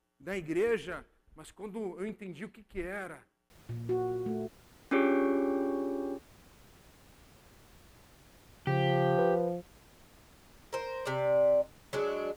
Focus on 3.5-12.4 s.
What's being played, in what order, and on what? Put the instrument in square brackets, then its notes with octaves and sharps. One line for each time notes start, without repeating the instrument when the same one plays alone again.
[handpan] A#2
F#4
A3
[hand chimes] C#4 D4 F4 G4 G#4 C#5
[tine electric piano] C#3 [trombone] F3 [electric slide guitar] G4
[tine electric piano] B4
[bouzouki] A#4 C5
C3 D5
F#3 G#3 D4